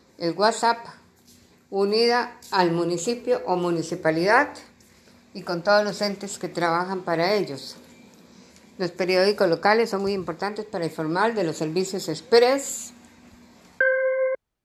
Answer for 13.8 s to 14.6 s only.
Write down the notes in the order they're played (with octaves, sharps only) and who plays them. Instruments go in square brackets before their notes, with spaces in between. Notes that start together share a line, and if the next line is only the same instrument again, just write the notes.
[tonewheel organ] C5